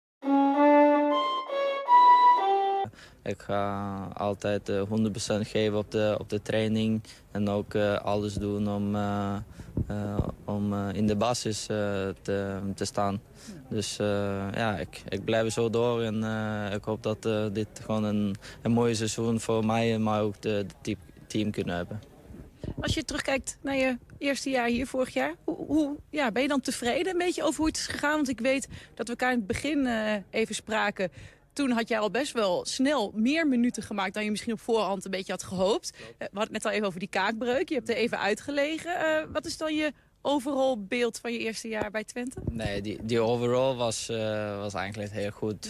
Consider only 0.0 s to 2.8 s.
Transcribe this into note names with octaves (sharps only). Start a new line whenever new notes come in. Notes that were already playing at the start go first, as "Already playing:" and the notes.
C#4
D4
C6
C#5
B5
G4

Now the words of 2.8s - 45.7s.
ik ga altijd 100% geven op de, op de training. En ook alles doen om, om in de basis te, te staan. Dus ja, ik, ik blijf zo door. En ik hoop dat dit gewoon een, een mooie seizoen voor mij, maar ook de team kunnen hebben. Als je terugkijkt naar je eerste jaar hier vorig jaar, hoe, hoe ja, ben je dan tevreden een beetje over hoe het is gegaan? Want ik weet dat we elkaar in het begin uh, even spraken. Toen had jij al best wel snel meer minuten gemaakt dan je misschien op voorhand een beetje had gehoopt. Uh, we hadden het net al even over die kaakbreuk. Je hebt er even uitgelegen. Uh, wat is dan je overall beeld van je eerste jaar bij Twente? Nee, die, die overall was, uh, was eigenlijk heel goed.